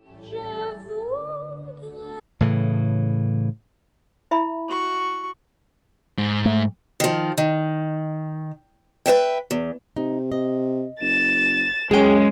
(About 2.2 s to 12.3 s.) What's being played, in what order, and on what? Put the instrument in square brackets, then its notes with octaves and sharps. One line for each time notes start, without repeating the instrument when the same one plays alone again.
[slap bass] A2 C#3 E3
[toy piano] E4 E5 B5
[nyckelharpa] F#4 C#6
[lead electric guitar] G#2
[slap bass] A3
[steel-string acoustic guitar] D#3 F3
D#3
B4 C5 E5 G5
E2
[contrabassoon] C3 [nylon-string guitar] D#4
[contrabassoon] C3 [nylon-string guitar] D#5
[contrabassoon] F#1 [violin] A6 E7
[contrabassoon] F#2 [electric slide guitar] G#3 [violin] C#4 [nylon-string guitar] G#4 G5